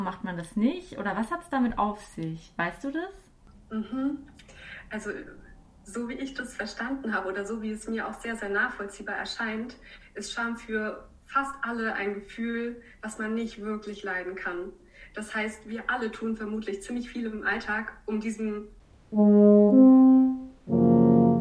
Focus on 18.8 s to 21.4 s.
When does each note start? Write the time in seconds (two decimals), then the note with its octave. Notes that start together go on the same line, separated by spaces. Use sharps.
19.15 G#3
19.71 C4
20.69 F#2 C#3 F3 A#3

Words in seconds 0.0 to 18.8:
macht man das nicht oder was hat es damit auf sich? Weißt du das? Mhm. Also so wie ich das verstanden habe oder so wie es mir auch sehr, sehr nachvollziehbar erscheint, ist Scham für fast alle ein Gefühl, was man nicht wirklich leiden kann. Das heißt, wir alle tun vermutlich ziemlich viel im Alltag, um diesem